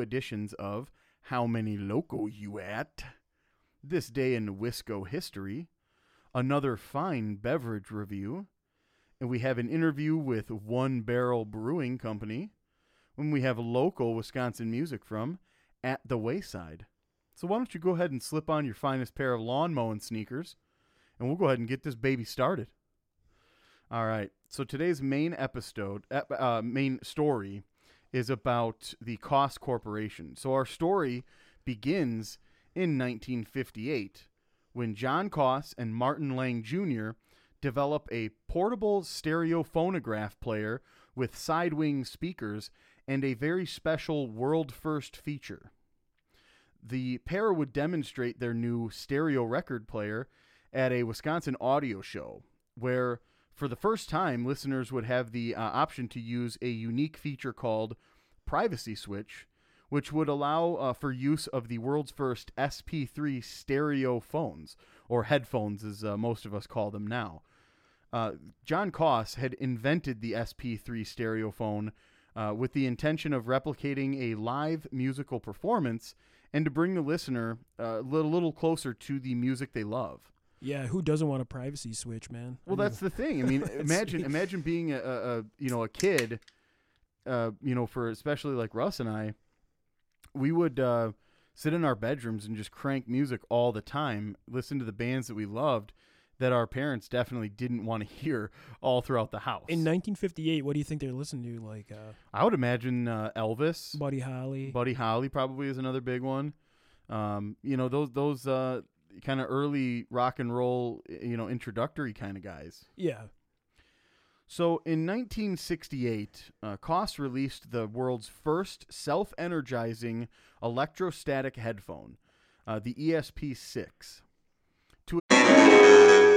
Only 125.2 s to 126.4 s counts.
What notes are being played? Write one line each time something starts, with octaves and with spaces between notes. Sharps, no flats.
B2 C4 D4
A#2 C#4 D#4
A2
G#2 F#4 G#4
G2
G2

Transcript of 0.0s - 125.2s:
editions of how Many Loco You At? This Day in Wisco History, another fine beverage review, and we have an interview with One Barrel Brewing Company, when we have local Wisconsin music from At the Wayside. So why don't you go ahead and slip on your finest pair of lawn mowing sneakers, and we'll go ahead and get this baby started. All right. So today's main episode, uh, main story is about the Koss Corporation. So our story begins in 1958 when John Koss and Martin Lang Jr. develop a portable stereo phonograph player with side wing speakers and a very special world first feature. The pair would demonstrate their new stereo record player at a Wisconsin audio show where for the first time, listeners would have the uh, option to use a unique feature called Privacy Switch, which would allow uh, for use of the world's first SP3 stereo phones, or headphones as uh, most of us call them now. Uh, John Koss had invented the SP3 stereo phone uh, with the intention of replicating a live musical performance and to bring the listener uh, a little, little closer to the music they love. Yeah, who doesn't want a privacy switch, man? Well, that's the thing. I mean, imagine imagine being a, a, a, you know a kid, uh, you know, for especially like Russ and I, we would uh, sit in our bedrooms and just crank music all the time, listen to the bands that we loved that our parents definitely didn't want to hear all throughout the house. In 1958, what do you think they're listening to? Like, uh, I would imagine uh, Elvis, Buddy Holly. Buddy Holly probably is another big one. Um, you know those those uh, kind of early rock and roll, you know, introductory kind of guys. Yeah. So in 1968, uh, Koss released the world's first self energizing electrostatic headphone, uh, the ESP6. To